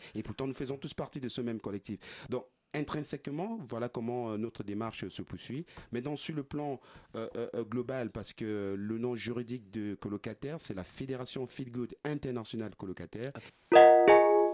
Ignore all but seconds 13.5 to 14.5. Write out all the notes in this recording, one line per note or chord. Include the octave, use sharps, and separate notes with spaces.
F4 A#4 D#5 F#5
F4 G#4 D#5 G#5